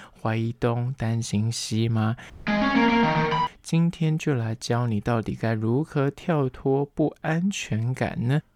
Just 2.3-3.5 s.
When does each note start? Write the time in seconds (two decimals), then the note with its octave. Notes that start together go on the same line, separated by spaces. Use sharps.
2.48 G#3
2.61 C#4
2.75 A#3
2.89 A#3
3.03 D#3
3.16 D#3
3.32 B5